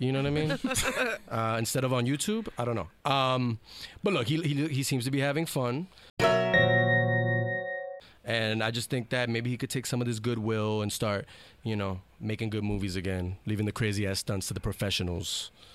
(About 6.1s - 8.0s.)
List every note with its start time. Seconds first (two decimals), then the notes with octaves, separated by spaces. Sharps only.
6.19 B2 F#3 A#4 E5
6.54 A#2 D#3 F3 C5 C#5 F#5 A#6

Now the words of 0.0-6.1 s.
You know what I mean? uh, instead of on YouTube. I don't know. Um, but look, he, he he seems to be having fun,